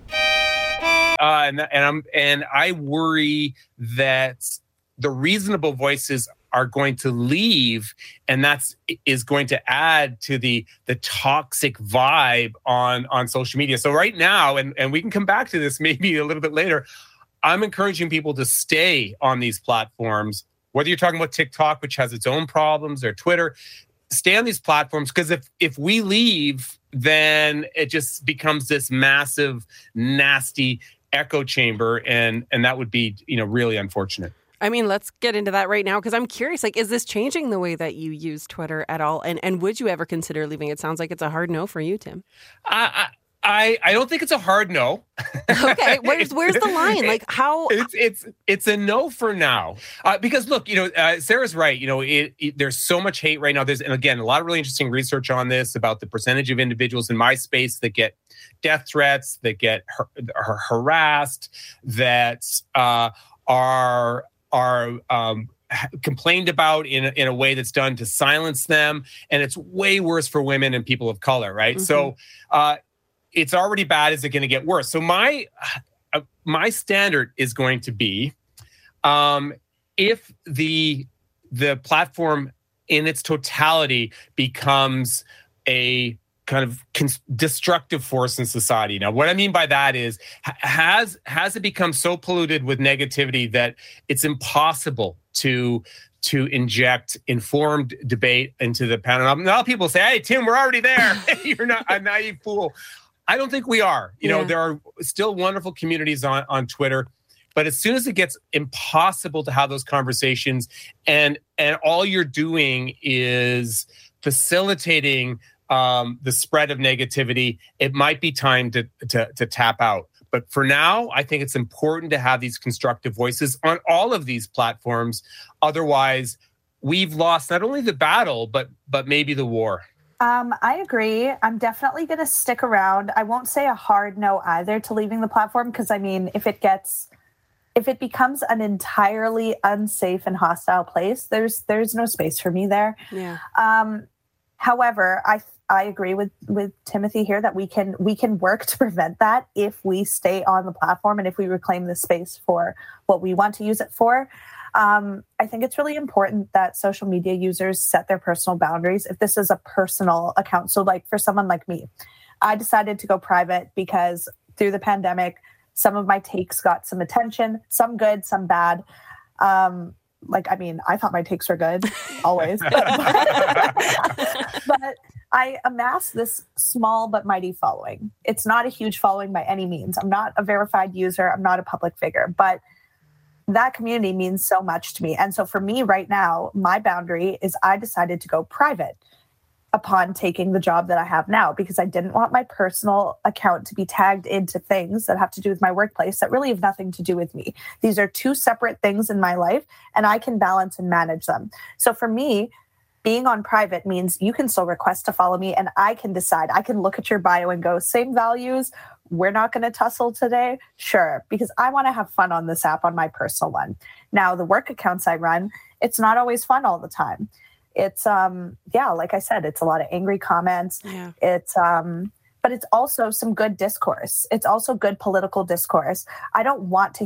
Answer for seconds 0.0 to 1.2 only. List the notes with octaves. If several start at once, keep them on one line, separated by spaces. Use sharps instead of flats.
D#5 G5
E4 D6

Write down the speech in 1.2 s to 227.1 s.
Uh, and and i'm and i worry that the reasonable voices are going to leave and that's is going to add to the the toxic vibe on on social media. So right now and and we can come back to this maybe a little bit later I'm encouraging people to stay on these platforms, whether you're talking about TikTok, which has its own problems, or Twitter, stay on these platforms because if if we leave, then it just becomes this massive, nasty echo chamber, and and that would be you know really unfortunate. I mean, let's get into that right now because I'm curious. Like, is this changing the way that you use Twitter at all? And and would you ever consider leaving? It sounds like it's a hard no for you, Tim. I, I, I don't think it's a hard no. okay, where's where's the line? Like how? It's it's it's a no for now uh, because look, you know, uh, Sarah's right. You know, it, it, there's so much hate right now. There's and again a lot of really interesting research on this about the percentage of individuals in my space that get death threats, that get har- har- harassed, that uh, are are um, complained about in a, in a way that's done to silence them and it's way worse for women and people of color right mm-hmm. so uh, it's already bad. Is it going to get worse? So my uh, my standard is going to be um, if the the platform in its totality becomes a kind of cons- destructive force in society. Now, what I mean by that is, has has it become so polluted with negativity that it's impossible to to inject informed debate into the panel? Now, people say, "Hey, Tim, we're already there. You're not a naive fool." I don't think we are. You yeah. know, there are still wonderful communities on, on Twitter. But as soon as it gets impossible to have those conversations and and all you're doing is facilitating um, the spread of negativity, it might be time to, to, to tap out. But for now, I think it's important to have these constructive voices on all of these platforms. Otherwise, we've lost not only the battle, but but maybe the war. Um, I agree. I'm definitely going to stick around. I won't say a hard no either to leaving the platform because I mean, if it gets if it becomes an entirely unsafe and hostile place, there's there's no space for me there. Yeah. Um, however, I I agree with with Timothy here that we can we can work to prevent that if we stay on the platform and if we reclaim the space for what we want to use it for. Um, I think it's really important that social media users set their personal boundaries. If this is a personal account, so like for someone like me, I decided to go private because through the pandemic, some of my takes got some attention, some good, some bad. Um, like, I mean, I thought my takes were good always, but, but I amassed this small but mighty following. It's not a huge following by any means. I'm not a verified user, I'm not a public figure, but that community means so much to me. And so for me right now, my boundary is I decided to go private upon taking the job that I have now because I didn't want my personal account to be tagged into things that have to do with my workplace that really have nothing to do with me. These are two separate things in my life and I can balance and manage them. So for me, being on private means you can still request to follow me and I can decide. I can look at your bio and go, same values. We're not going to tussle today. Sure, because I want to have fun on this app on my personal one. Now, the work accounts I run, it's not always fun all the time it's um yeah like i said it's a lot of angry comments Yeah. it's um but it's also some good discourse it's also good political discourse i don't want to